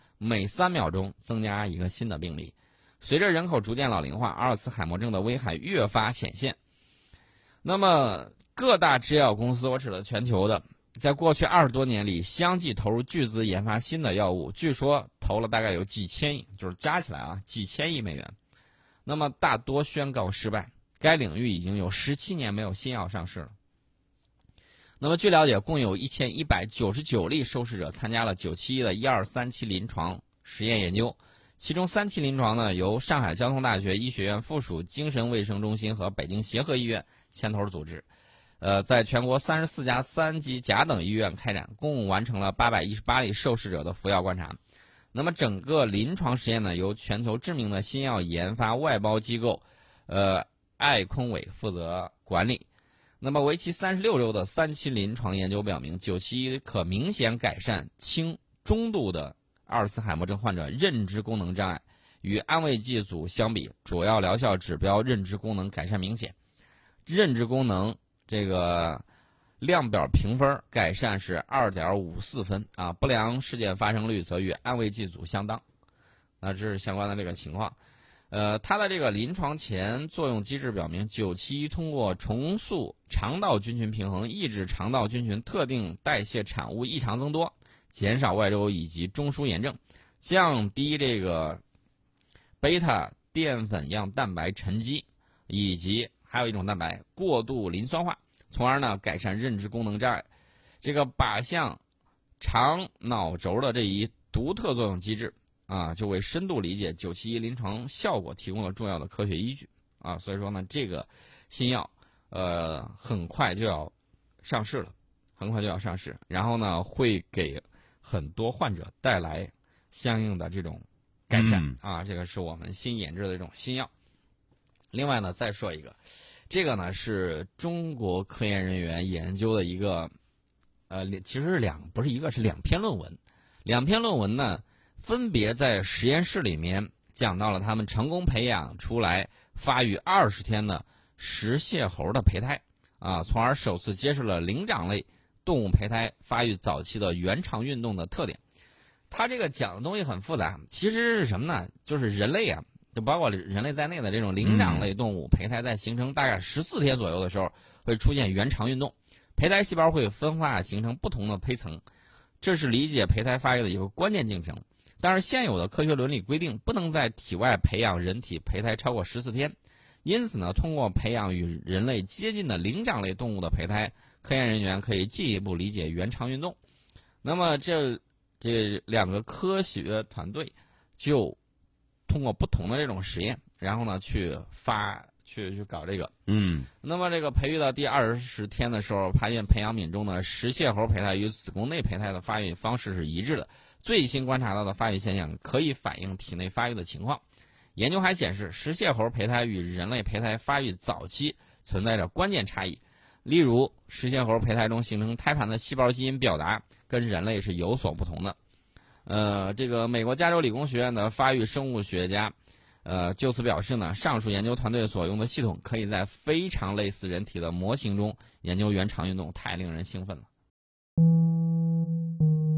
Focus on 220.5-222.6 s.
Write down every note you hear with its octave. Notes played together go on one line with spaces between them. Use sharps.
E3
D#3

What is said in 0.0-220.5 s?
每三秒钟增加一个新的病例。随着人口逐渐老龄化，阿尔茨海默症的危害越发显现。那么各大制药公司，我指的全球的，在过去二十多年里，相继投入巨资研发新的药物，据说投了大概有几千亿，就是加起来啊几千亿美元。那么大多宣告失败，该领域已经有十七年没有新药上市了。那么据了解，共有一千一百九十九例受试者参加了九七一的一二三期临床实验研究。其中三期临床呢，由上海交通大学医学院附属精神卫生中心和北京协和医院牵头组织，呃，在全国三十四家三级甲等医院开展，共完成了八百一十八例受试者的服药观察。那么整个临床实验呢，由全球知名的新药研发外包机构，呃，爱空伟负责管理。那么为期三十六周的三期临床研究表明，九七一可明显改善轻中度的。阿尔茨海默症患者认知功能障碍与安慰剂组相比，主要疗效指标认知功能改善明显，认知功能这个量表评分改善是二点五四分啊，不良事件发生率则与安慰剂组相当。那这是相关的这个情况。呃，它的这个临床前作用机制表明，九七通过重塑肠道菌群平衡，抑制肠道菌群特定代谢产物异常增多。减少外周以及中枢炎症，降低这个贝塔淀粉样蛋白沉积，以及还有一种蛋白过度磷酸化，从而呢改善认知功能障碍。这个靶向肠脑轴的这一独特作用机制啊，就为深度理解九七一临床效果提供了重要的科学依据啊。所以说呢，这个新药呃很快就要上市了，很快就要上市，然后呢会给。很多患者带来相应的这种改善、嗯、啊，这个是我们新研制的这种新药。另外呢，再说一个，这个呢是中国科研人员研究的一个，呃，其实是两不是一个是两篇论文，两篇论文呢分别在实验室里面讲到了他们成功培养出来发育二十天的食蟹猴的胚胎啊，从而首次揭示了灵长类。动物胚胎发育早期的原肠运动的特点，它这个讲的东西很复杂，其实是什么呢？就是人类啊，就包括人类在内的这种灵长类动物胚胎在形成大概十四天左右的时候，会出现原肠运动，胚胎细胞会分化形成不同的胚层，这是理解胚胎发育的一个关键进程。但是现有的科学伦理规定，不能在体外培养人体胚胎超过十四天。因此呢，通过培养与人类接近的灵长类动物的胚胎，科研人员可以进一步理解原肠运动。那么这这两个科学团队就通过不同的这种实验，然后呢去发去去搞这个。嗯那么这个培育到第二十天的时候，发现培养皿中的食蟹猴胚胎与子宫内胚胎的发育方式是一致的。最新观察到的发育现象可以反映体内发育的情况。研究还显示，食蟹猴胚胎与人类胚胎发育早期存在着关键差异。例如，食蟹猴胚胎中形成胎盘的细胞基因表达跟人类是有所不同的。呃，这个美国加州理工学院的发育生物学家，呃，就此表示呢，上述研究团队所用的系统可以在非常类似人体的模型中研究原肠运动，太令人兴奋了，